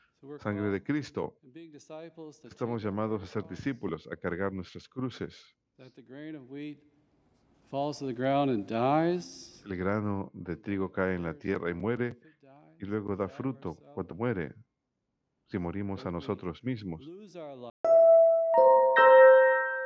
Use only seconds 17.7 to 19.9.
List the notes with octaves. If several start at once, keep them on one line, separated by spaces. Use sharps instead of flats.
E5
C5 A#5
C5 A#5 E6 G6 A#6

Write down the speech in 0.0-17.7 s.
sangre de Cristo. Estamos llamados a ser discípulos, a cargar nuestras cruces. El grano de trigo cae en la tierra y muere, y luego da fruto cuando muere. Si morimos a nosotros mismos,